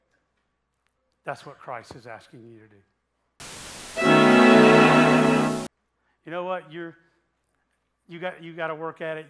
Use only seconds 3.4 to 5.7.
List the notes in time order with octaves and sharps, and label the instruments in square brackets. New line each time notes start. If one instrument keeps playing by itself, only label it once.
[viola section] D#3 A3 B3 C#4 F#4 E5